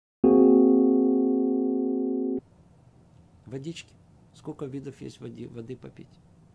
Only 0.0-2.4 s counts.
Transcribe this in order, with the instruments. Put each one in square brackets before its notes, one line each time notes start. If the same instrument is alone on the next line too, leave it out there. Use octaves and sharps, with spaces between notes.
[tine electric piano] A#3 C4 F#4 G#4